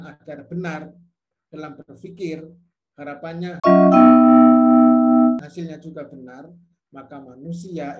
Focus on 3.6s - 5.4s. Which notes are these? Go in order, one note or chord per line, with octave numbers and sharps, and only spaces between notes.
F#3 C#4 F4 D#5 E5 C#6
B3 D#4 E5 G5 E6